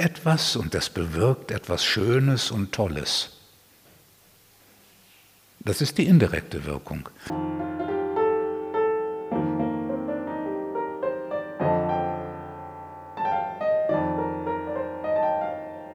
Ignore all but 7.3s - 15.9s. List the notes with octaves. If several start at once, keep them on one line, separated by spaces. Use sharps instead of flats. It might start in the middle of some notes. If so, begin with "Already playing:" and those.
Already playing: F2 D#3 F4
F4
F4
G4
A4
A4
F2 D#3 A#3
A#3
C4
D4
D#4
G4
A#4
C5
D5
F2 D3 F3 D#5
G5
A5
G5
F5
D#5
F2 D#3 D5
A#4
A#4
D5
C5
D#5
A5
G5
F5